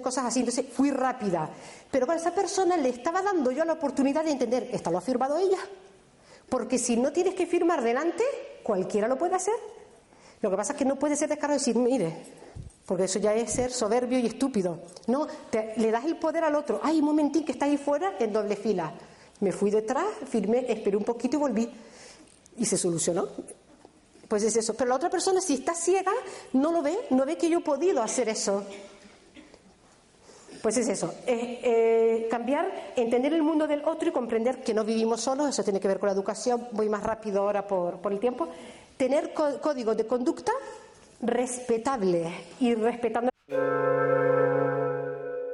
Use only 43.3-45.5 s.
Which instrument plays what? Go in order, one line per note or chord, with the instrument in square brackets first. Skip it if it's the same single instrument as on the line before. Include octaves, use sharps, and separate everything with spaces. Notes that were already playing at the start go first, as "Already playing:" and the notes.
[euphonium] C#3 [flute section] A4 C5 [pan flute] B4